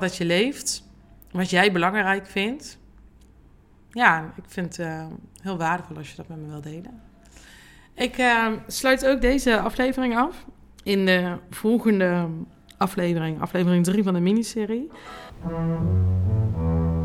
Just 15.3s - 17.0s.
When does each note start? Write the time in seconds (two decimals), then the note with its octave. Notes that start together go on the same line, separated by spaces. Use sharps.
15.43 E3
15.83 F#2
16.23 A2
16.54 E2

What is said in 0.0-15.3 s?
dat je leeft. Wat jij belangrijk vindt. Ja, ik vind het uh, heel waardevol als je dat met me wilt delen. Ik uh, sluit ook deze aflevering af. In de volgende aflevering, aflevering 3 van de miniserie,